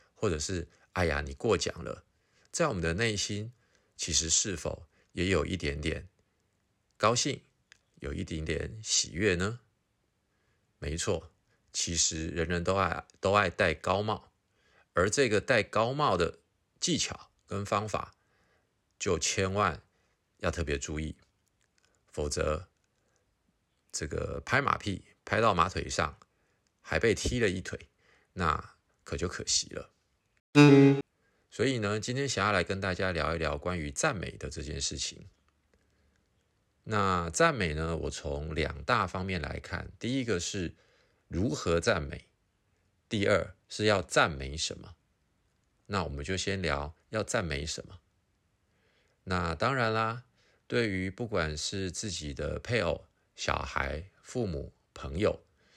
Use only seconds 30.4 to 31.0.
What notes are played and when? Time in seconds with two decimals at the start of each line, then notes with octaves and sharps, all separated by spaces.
30.56 D3
30.69 C#3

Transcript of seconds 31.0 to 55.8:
所以呢，今天想要来跟大家聊一聊关于赞美的这件事情。那赞美呢？我从两大方面来看，第一个是如何赞美，第二是要赞美什么。那我们就先聊要赞美什么。那当然啦，对于不管是自己的配偶、小孩、父母、朋友，